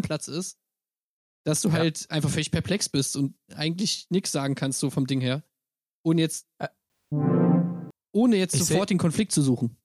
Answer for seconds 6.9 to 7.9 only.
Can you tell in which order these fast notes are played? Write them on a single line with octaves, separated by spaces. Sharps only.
D3 C4 B2 F3 D#3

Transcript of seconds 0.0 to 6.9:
Platz ist dass du ja. halt einfach völlig perplex bist und eigentlich nichts sagen kannst, so vom Ding her. Ohne jetzt, äh,